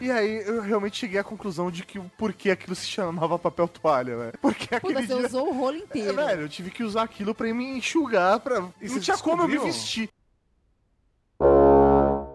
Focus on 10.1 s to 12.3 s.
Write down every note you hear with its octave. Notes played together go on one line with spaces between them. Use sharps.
C#2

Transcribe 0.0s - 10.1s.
e aí eu realmente cheguei à conclusão de que o porquê aquilo se chamava papel toalha, né? Porque aquele Puta, você dia... usou o rolo É, inteiro. velho, eu tive que usar aquilo pra me enxugar, pra... E não tinha como eu me descobriu? vestir.